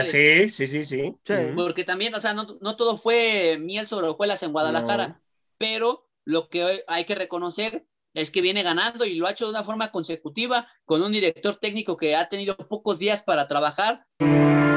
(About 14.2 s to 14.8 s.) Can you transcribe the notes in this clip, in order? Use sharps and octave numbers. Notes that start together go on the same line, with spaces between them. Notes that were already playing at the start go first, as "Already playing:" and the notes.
Already playing: D3 E3
F4